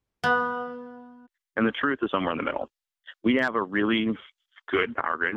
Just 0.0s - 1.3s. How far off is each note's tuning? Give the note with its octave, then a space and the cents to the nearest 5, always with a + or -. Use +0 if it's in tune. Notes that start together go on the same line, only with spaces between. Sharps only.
B3 -10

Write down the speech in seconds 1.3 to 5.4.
And the truth is somewhere in the middle. We have a really good power grid.